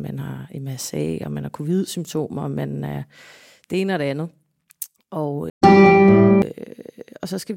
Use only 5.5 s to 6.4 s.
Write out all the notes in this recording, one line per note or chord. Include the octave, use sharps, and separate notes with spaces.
G3 G4
G3
A2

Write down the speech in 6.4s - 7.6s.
øh, og så skal